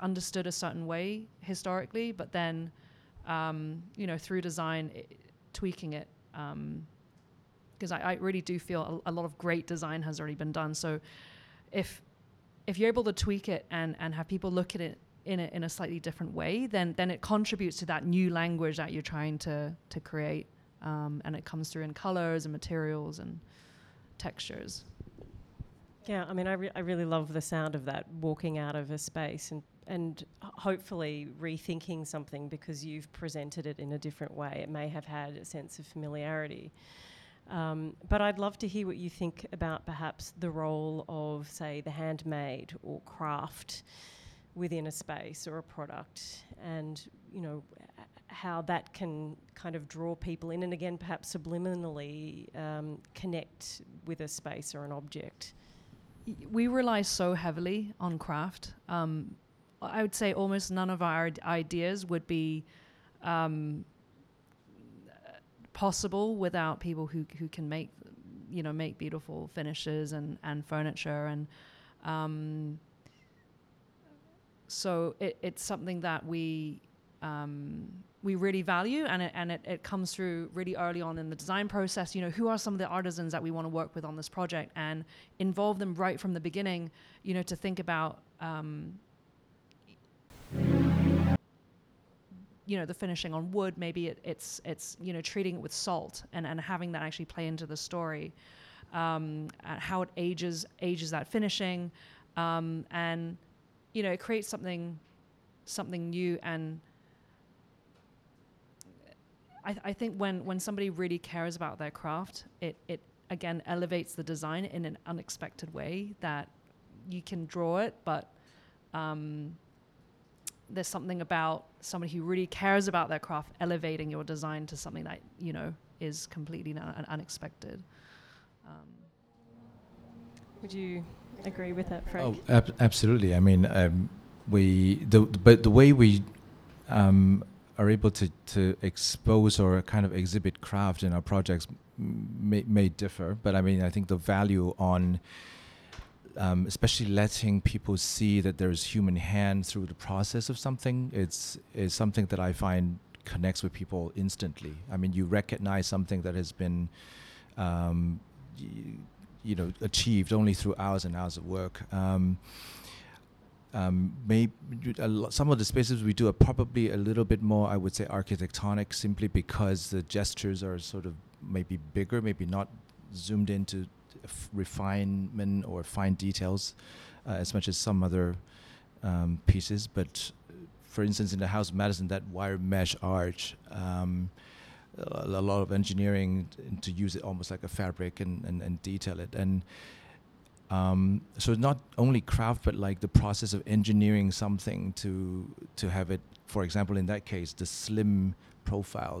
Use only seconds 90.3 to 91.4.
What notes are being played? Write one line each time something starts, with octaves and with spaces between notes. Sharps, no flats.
F2 C3 E3 G3 C#4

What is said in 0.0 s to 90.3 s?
understood a certain way historically, but then um, you know through design it, tweaking it. because I, I, really do feel a, a lot of great design has already been done. So if if you're able to tweak it and, and have people look at it in a, in a slightly different way, then then it contributes to that new language that you're trying to to create, um, and it comes through in colors and materials and textures. Yeah, I mean, I, re- I really love the sound of that walking out of a space and and hopefully rethinking something because you've presented it in a different way. It may have had a sense of familiarity. Um, but I'd love to hear what you think about perhaps the role of, say, the handmade or craft within a space or a product, and you know how that can kind of draw people in, and again, perhaps subliminally um, connect with a space or an object. We rely so heavily on craft. Um, I would say almost none of our ideas would be um, possible without people who who can make you know make beautiful finishes and and furniture and um, so it, it's something that we um, we really value and it, and it, it comes through really early on in the design process. You know who are some of the artisans that we want to work with on this project and involve them right from the beginning you know to think about um,